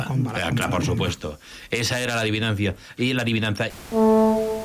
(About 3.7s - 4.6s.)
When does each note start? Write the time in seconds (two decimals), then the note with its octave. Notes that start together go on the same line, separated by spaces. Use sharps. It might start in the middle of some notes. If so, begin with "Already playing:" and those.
3.94 A3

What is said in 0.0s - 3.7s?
La comba, la Ah, comba. claro, por supuesto. Esa era la adivinancia. Y la adivinanza.